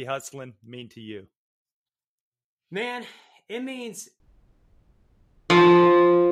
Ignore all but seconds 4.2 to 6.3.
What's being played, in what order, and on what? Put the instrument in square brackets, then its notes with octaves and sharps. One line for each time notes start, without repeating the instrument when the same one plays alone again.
[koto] F3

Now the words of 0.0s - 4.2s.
hustling mean to you? Man, it means